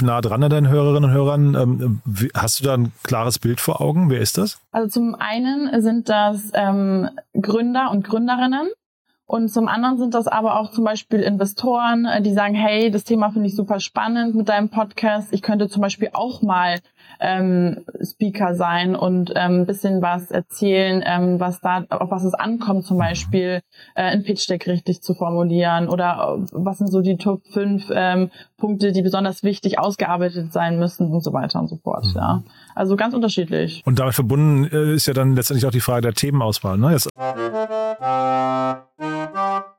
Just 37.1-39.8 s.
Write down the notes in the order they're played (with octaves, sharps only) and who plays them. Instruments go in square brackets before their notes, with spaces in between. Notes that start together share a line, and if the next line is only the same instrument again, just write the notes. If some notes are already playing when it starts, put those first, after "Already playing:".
[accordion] C3 C4
A#2 A#3
A3
A3
C3 C4
D#3 D#4
G3 G4